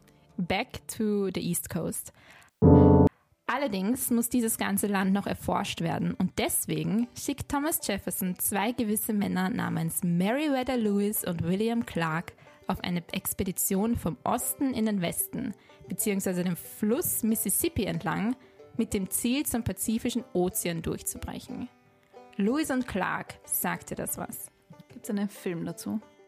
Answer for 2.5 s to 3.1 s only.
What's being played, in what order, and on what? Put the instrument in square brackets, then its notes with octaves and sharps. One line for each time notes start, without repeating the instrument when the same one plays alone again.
[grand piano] F2 C#3 F#3 B3 D4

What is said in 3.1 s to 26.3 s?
Allerdings muss dieses ganze Land noch erforscht werden und deswegen schickt Thomas Jefferson zwei gewisse Männer namens Meriwether Lewis und William Clark auf eine Expedition vom Osten in den Westen, beziehungsweise den Fluss Mississippi entlang, mit dem Ziel, zum Pazifischen Ozean durchzubrechen. Lewis und Clark, sagte das was? Gibt es einen Film dazu?